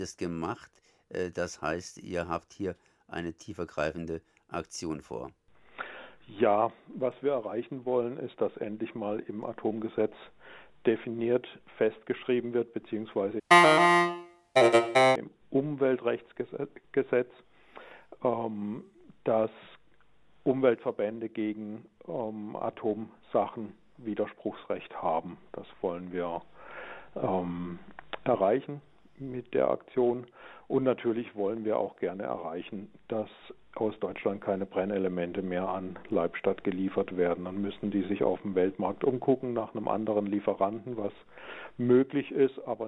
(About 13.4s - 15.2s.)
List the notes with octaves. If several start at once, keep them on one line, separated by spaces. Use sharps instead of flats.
F3
D#3
F3
C3
A#2
A#2
C3